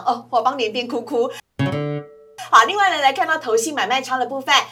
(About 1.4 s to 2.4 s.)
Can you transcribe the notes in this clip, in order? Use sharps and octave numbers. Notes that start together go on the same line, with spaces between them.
C#3
F#3
D3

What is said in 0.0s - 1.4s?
哦，我帮联电哭哭。